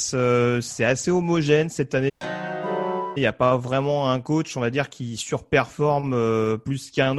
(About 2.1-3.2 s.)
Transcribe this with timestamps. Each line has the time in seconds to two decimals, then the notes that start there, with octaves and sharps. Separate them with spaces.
2.21 D#3 F3 F#3 D#4 F#5
2.63 F#3 G3 A4 B5